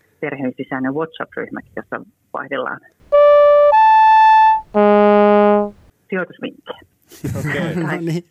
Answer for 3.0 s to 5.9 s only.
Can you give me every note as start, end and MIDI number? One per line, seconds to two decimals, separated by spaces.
3.13 3.71 74
3.72 4.57 81
4.76 5.66 56